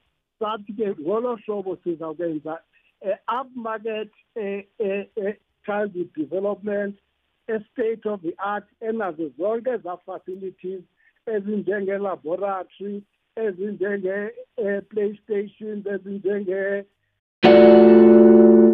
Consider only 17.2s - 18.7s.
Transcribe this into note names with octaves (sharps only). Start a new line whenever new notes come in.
A3 F4 F#4 D5 F#5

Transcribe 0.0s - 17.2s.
Sathi ke ngolo hlobo sizawukwenza upmarket childhood development e-state of the art enazo zonke ezaa facilities ezinjengelaboratory ezinjenge-playstations ezinjenge